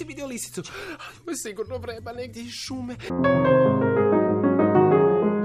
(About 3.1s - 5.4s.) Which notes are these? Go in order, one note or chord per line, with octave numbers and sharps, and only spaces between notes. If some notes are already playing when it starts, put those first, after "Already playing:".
Already playing: F2
C3
C#5
D#3
C5
C3
G#2
G#2 A#4
G#2 G#4
F#3 D#4
G#2
F#3 C#4
G#2 D#4
D#3 F#4
F#2 G#4
F3
G#3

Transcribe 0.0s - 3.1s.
vidio lisicu? Sigurno vreba negdje iz šume